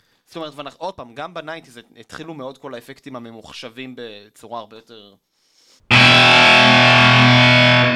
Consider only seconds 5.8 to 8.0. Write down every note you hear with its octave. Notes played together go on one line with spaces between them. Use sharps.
B2 E4